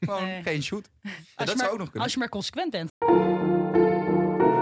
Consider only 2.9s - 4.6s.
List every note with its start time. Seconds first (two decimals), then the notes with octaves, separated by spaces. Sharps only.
3.02 A#4
3.08 D#2 D#3 F#3 F4 A4
3.41 D#2 D#3 F#3
3.74 D#2 D#3 F#3 F4 A4
4.07 D#2 D#3 F#3
4.40 C3 D#3 A3 F#4 A#4